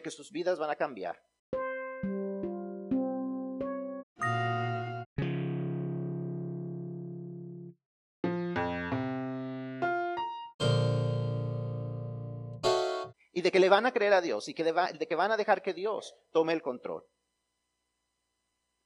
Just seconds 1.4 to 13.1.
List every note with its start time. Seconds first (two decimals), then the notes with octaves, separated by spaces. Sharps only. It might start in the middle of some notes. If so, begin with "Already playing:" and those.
1.53 C5
2.03 G3
2.43 F4
2.91 C4
3.61 C#5
4.22 A#2 F#4 F5 D#6 A#6
5.18 C#3 F3
8.24 F3
8.56 F2
8.92 C3
9.82 F4
10.17 A#5
10.60 A#1 D3 A#4 C5
12.64 D#4 F#4 A4 C#5 E5 F5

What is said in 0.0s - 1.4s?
que sus vidas van a cambiar